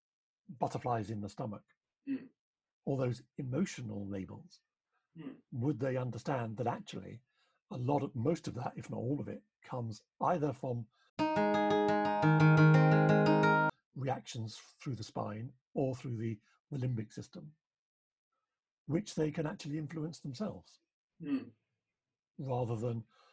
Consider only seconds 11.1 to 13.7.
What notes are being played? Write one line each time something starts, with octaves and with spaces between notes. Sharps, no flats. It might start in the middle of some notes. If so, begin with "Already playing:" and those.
D#4
G#3
G#4
G#4
G#3
D#4
D#3
D#3
D#3
C4
G#3
G#3
D#4
A#4